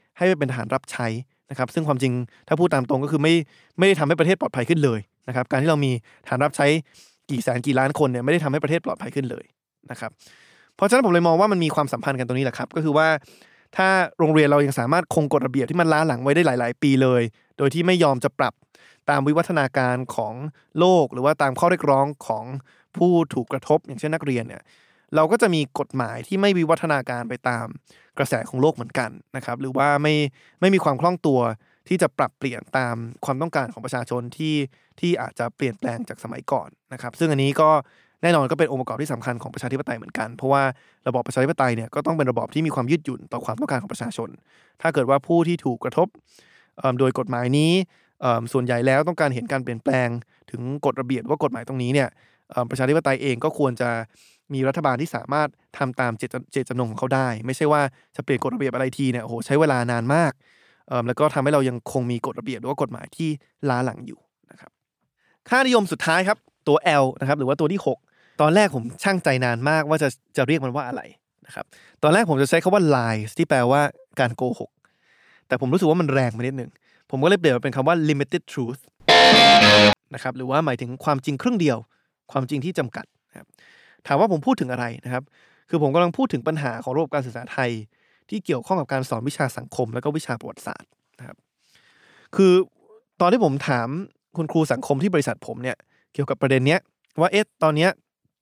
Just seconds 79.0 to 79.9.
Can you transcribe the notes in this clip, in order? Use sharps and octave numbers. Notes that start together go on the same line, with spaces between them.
A4 F5
G#3 F5
G#2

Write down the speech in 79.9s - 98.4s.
นะครับ หรือว่าหมายถึงความจริงครึ่งเดียวความจริงที่จำกัดนะครับถามว่าผมพูดถึงอะไรนะครับคือผมกำลังพูดถึงปัญหาของระบบการศึกษาไทยที่เกี่ยวข้องกับการสอนวิชาสังคม แล้วก็วิชาประวัติศาสตร์นะครับคือตอนที่ผมถามคุณครูสังคมที่บริษัทผมเนี่ยเกี่ยวกับประเด็นเนี้ยว่าเอ๊ะตอนเนี้ย